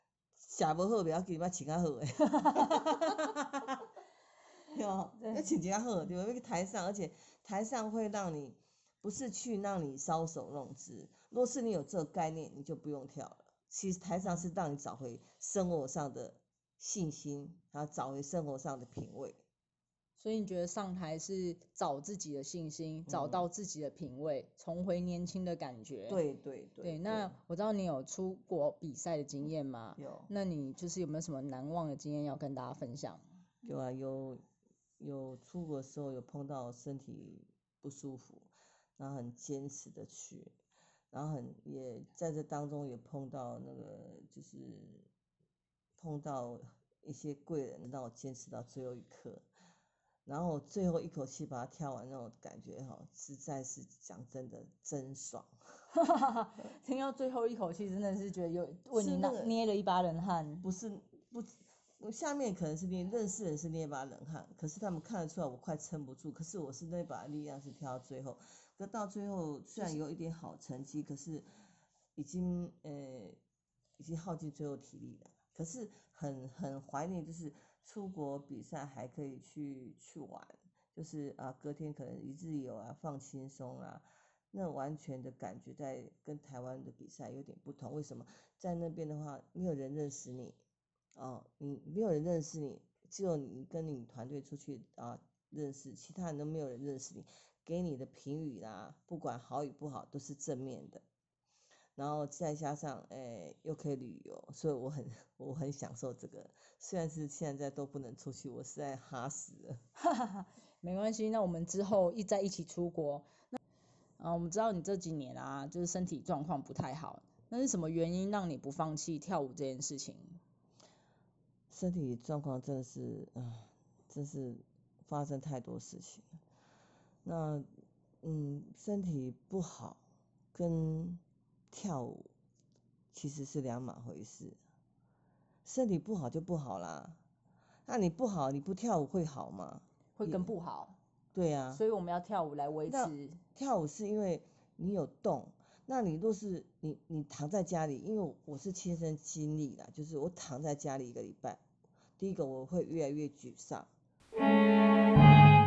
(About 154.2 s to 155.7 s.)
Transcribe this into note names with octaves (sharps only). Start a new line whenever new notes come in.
G#3 A3 C#4 A4
G#2 D3 A3 G#4 G5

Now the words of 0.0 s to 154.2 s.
下不好不要紧，要穿较好诶，哈哈哈哈哈哈，对。哦，要穿较好，对吧？那个台上，而且台上会让你，不是去让你搔首弄姿，若是你有这个概念，你就不用跳了，其实台上是让你找回生活上的信心，然后找回生活上的品味。所以你觉得上台是找自己的信心，找到自己的品味，重回年轻的感觉。对对对。对，那我知道你有出国比赛的经验吗？有。那你就是有没有什么难忘的经验要跟大家分享？有啊，有有出国的时候有碰到身体不舒服，然后很坚持的去，然后很也在这当中也碰到那个就是碰到一些贵人，让我坚持到最后一刻。然后最后一口气把它跳完，那种感觉哈，实在是讲真的真爽。听到最后一口气，真的是觉得有为你捏了一把冷汗。不是不，我下面可能是捏认识人是捏一把冷汗，可是他们看得出来我快撑不住。可是我是那把力量是跳到最后，可到最后虽然有一点好成绩，可是已经呃已经耗尽最后体力了。可是很很怀念，就是出国比赛还可以去去玩，就是啊隔天可能一日游啊放轻松啊，那完全的感觉在跟台湾的比赛有点不同。为什么？在那边的话，没有人认识你，哦，你没有人认识你，只有你跟你团队出去啊认识，其他人都没有人认识你，给你的评语啦，不管好与不好都是正面的。然后再加上，诶，又可以旅游，所以我很 我很享受这个。虽然是现在都不能出去，我实在哈死了。哈哈哈，没关系，那我们之后一再一起出国。那，啊，我们知道你这几年啊，就是身体状况不太好，那是什么原因让你不放弃跳舞这件事情？身体状况真的是啊，真是发生太多事情。那，嗯，身体不好跟。跳舞其实是两码回事，身体不好就不好啦。那你不好，你不跳舞会好吗？会更不好。对呀。所以我们要跳舞来维持。跳舞是因为你有动，那你若是你你躺在家里，因为我是亲身经历的，就是我躺在家里一个礼拜，第一个我会越来越沮丧，